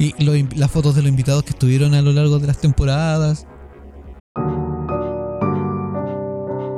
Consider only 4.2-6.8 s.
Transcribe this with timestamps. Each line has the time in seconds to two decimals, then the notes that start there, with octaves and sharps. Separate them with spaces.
4.36 D#2 D3 F#3 A#3 D#6
4.88 A#2 F#3 A#3 D4 D#6
5.41 G2 D3 F#3 A#3 D6
5.94 C3 G3 D4
6.47 C3 G3 D4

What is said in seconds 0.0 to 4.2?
y lo- las fotos de los invitados que estuvieron a lo largo de las temporadas.